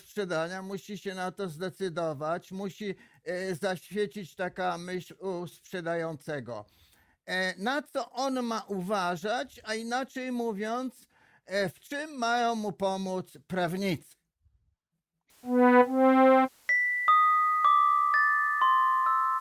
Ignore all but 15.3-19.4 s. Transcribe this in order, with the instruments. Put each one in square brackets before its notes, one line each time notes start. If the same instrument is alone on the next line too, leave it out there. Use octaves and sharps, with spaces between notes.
[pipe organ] B3
C4
[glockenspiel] B6
D#6
D6
A6
C6
E6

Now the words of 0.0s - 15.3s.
sprzedania, musi się na to zdecydować, musi e, zaświecić taka myśl u sprzedającego. E, na co on ma uważać, a inaczej mówiąc, e, w czym mają mu pomóc prawnicy?